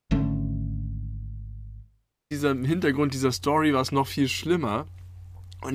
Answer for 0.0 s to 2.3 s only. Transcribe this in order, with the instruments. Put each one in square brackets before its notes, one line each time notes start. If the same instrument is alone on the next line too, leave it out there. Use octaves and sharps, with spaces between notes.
[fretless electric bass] G#1 D3 A3 C#4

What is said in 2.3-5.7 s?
diesem Hintergrund dieser Story war es noch viel schlimmer. Und